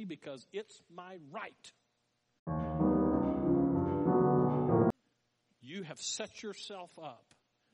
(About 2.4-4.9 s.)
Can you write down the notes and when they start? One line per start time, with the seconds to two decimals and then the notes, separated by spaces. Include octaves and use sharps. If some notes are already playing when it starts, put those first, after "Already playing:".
2.47 D#2
2.78 D#3 G3 B3
3.11 C#2
3.43 C#3 F3
3.74 G2
4.05 D3 F#3 B3 D4
4.37 B1
4.68 A2 F3 A#3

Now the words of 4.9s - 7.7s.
you have set yourself up